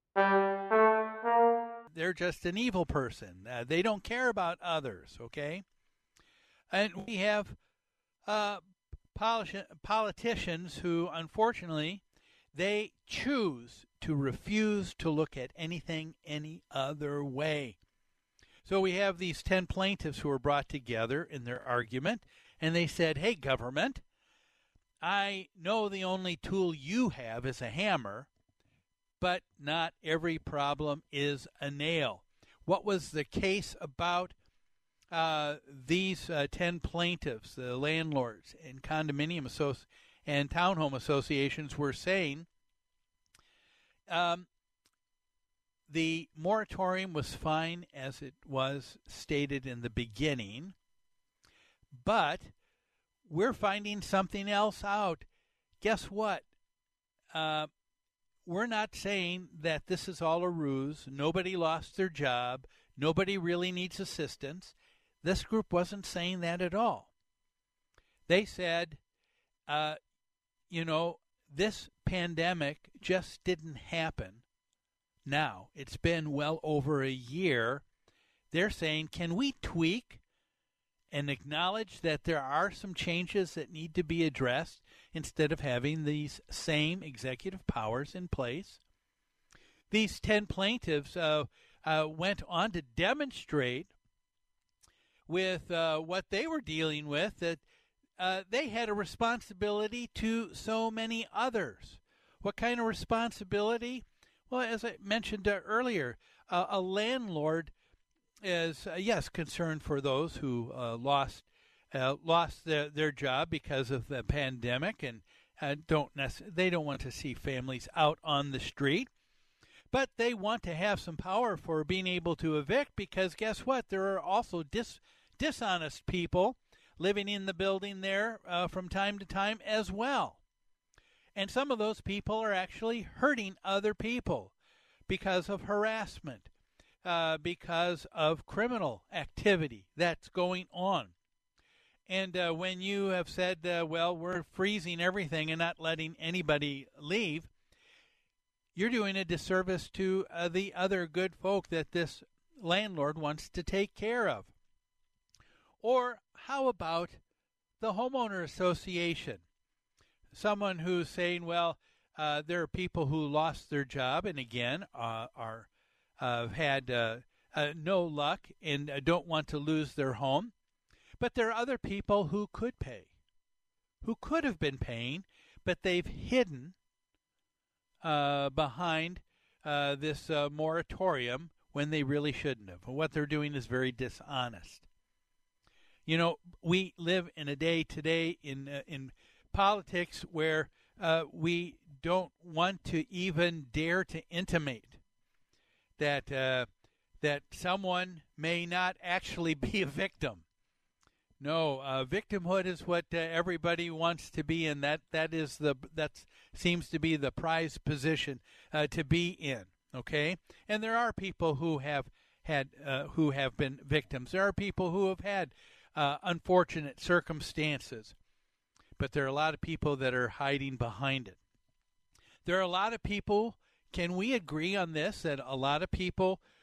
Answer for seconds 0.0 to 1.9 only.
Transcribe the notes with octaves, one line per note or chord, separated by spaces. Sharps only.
G3
A3
A#3